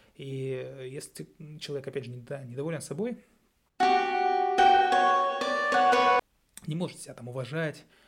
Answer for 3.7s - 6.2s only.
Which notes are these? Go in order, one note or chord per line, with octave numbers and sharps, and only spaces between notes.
F#4 G4
F#4 G5
C#5
D5
C#5 F#5
B4 C#5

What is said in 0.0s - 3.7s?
И если человек, опять же, недоволен собой,